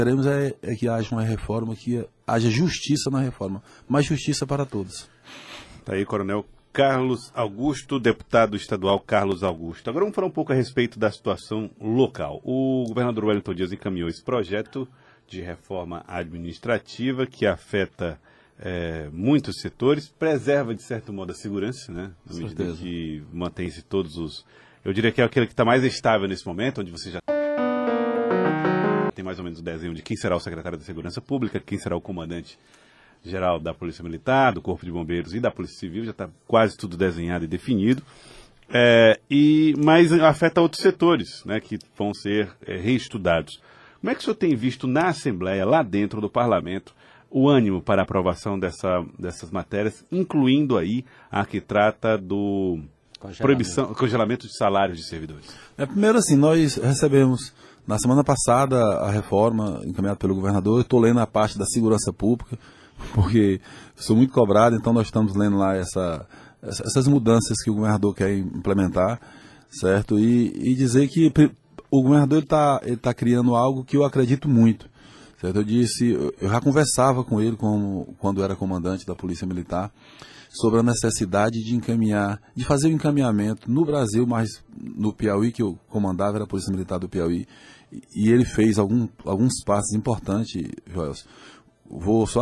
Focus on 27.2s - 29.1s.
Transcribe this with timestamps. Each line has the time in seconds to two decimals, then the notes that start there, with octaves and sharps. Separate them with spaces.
27.28 D4
27.57 B3
27.87 A#3
28.16 A#3
28.31 F#3
28.45 D#3
28.65 F#3
28.83 G#3